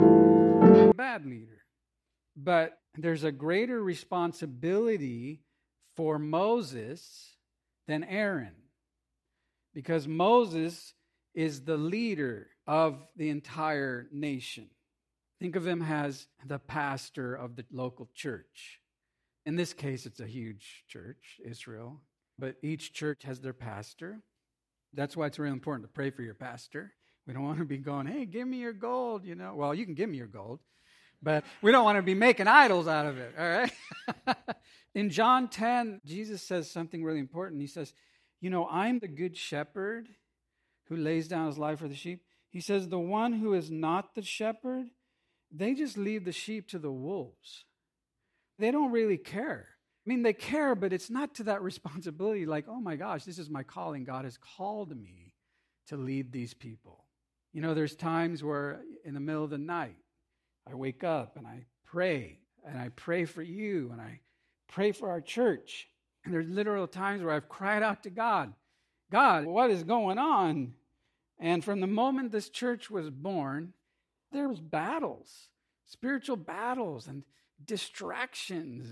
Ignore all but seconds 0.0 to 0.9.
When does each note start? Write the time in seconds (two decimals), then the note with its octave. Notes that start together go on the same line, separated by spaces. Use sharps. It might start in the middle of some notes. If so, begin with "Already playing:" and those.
Already playing: G2 E3 A3 F4
0.61 G2 F3 A3 A4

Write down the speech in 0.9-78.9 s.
bad leader. But there's a greater responsibility for Moses than Aaron. Because Moses is the leader of the entire nation. Think of him as the pastor of the local church. In this case, it's a huge church, Israel, but each church has their pastor. That's why it's really important to pray for your pastor. We don't want to be going, hey, give me your gold, you know. Well, you can give me your gold, but we don't want to be making idols out of it, all right? In John 10, Jesus says something really important. He says, You know, I'm the good shepherd who lays down his life for the sheep. He says, The one who is not the shepherd, they just leave the sheep to the wolves. They don't really care. I mean, they care, but it's not to that responsibility like, oh my gosh, this is my calling. God has called me to lead these people. You know, there's times where in the middle of the night, I wake up and I pray, and I pray for you, and I pray for our church. And there's literal times where I've cried out to God, God, what is going on? And from the moment this church was born, there was battles, spiritual battles and distractions